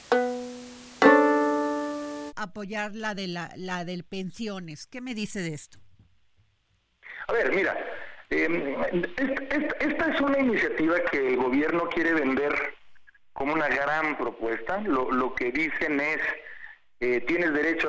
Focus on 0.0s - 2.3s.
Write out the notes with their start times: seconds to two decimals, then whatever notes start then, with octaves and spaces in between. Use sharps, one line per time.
0.12 B3
1.02 C#4 D4 A4 C5 C#5